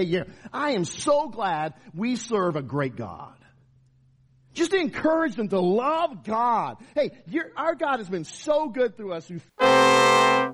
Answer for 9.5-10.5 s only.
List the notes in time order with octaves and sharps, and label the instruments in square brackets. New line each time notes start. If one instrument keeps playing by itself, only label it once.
[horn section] C3 A3 B3 C4 G4 C5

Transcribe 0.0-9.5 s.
yeah, I am so glad we serve a great God. Just encourage them to love God. Hey, our God has been so good through us through